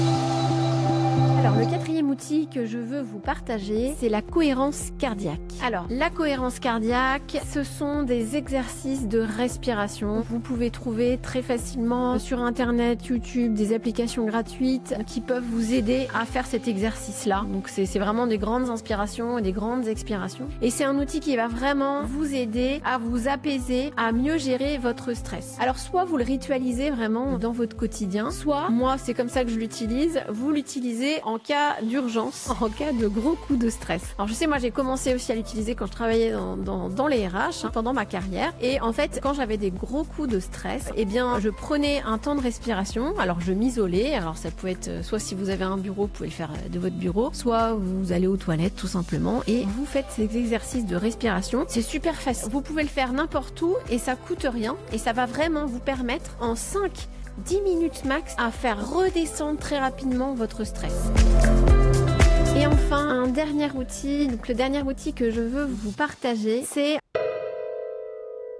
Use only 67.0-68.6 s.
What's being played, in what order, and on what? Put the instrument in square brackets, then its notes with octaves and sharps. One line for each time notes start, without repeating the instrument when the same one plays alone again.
[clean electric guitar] A4 B4 C5 D#5 E5